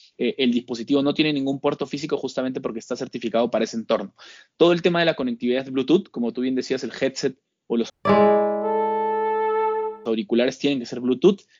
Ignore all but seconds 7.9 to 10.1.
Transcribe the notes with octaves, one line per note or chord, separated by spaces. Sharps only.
G#3 E4 D5
A4